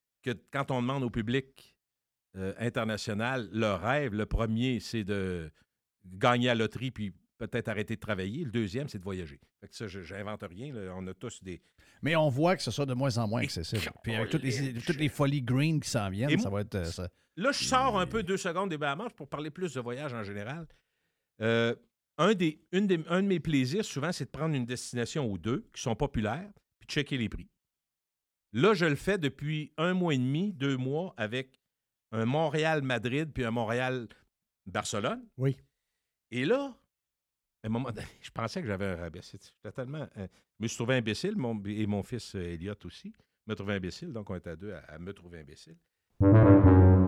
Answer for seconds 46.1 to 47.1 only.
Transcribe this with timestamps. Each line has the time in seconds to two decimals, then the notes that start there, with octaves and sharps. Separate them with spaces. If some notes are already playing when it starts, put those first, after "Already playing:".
46.21 G2
46.32 A2
46.43 G2
46.64 F#2